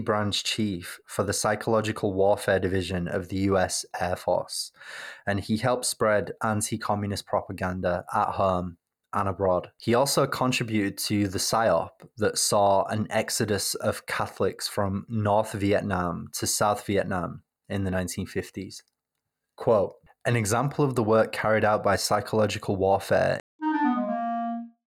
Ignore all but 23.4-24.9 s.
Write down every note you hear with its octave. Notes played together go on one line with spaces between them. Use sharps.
D#4
D4
B3
G#3
A#3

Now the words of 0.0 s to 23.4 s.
branch chief for the psychological warfare division of the U.S. Air Force. And he helped spread anti communist propaganda at home and abroad. He also contributed to the PSYOP that saw an exodus of Catholics from North Vietnam to South Vietnam in the 1950s. Quote, an example of the work carried out by psychological warfare